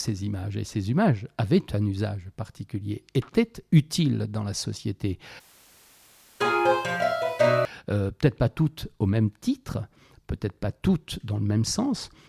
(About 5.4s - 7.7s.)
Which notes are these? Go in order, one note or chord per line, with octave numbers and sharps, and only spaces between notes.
F4 G#4 A#4 G#5
C5
F3
E5 F5
B4
B2 D4 D#4 E5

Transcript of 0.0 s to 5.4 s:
ces images. Et ces images avaient un usage particulier, étaient utiles dans la société.